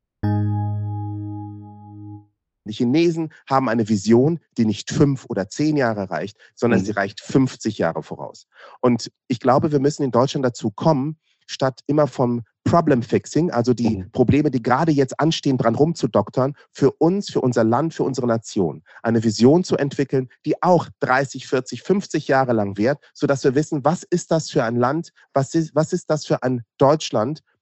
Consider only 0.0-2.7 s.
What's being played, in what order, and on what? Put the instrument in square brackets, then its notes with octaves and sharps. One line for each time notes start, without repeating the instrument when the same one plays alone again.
[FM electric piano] G#2 D#4 G#5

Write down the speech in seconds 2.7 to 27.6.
Die Chinesen haben eine Vision, die nicht fünf oder zehn Jahre reicht, sondern mhm. sie reicht 50 Jahre voraus. Und ich glaube, wir müssen in Deutschland dazu kommen, statt immer vom Problem Fixing, also die mhm. Probleme, die gerade jetzt anstehen, dran rumzudoktern, für uns, für unser Land, für unsere Nation, eine Vision zu entwickeln, die auch 30, 40, 50 Jahre lang währt, sodass wir wissen, was ist das für ein Land, was ist, was ist das für ein Deutschland,